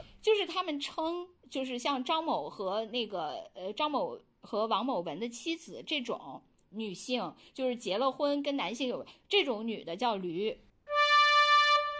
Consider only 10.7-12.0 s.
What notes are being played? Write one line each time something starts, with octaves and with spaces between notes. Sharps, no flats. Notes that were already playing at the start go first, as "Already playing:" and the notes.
D5